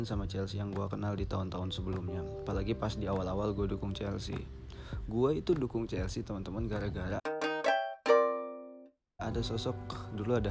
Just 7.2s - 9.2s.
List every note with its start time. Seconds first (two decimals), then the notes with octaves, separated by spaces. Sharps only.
7.25 D#3
7.41 D#3 D#4
7.64 C#5 E5 G5
8.06 C4 F4 A#4 D5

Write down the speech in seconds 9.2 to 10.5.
ada sosok dulu ada